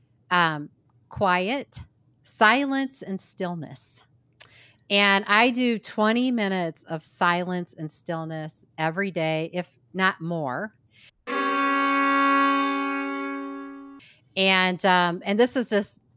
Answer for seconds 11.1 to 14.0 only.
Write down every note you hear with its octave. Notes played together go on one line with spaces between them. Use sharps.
C#4 G4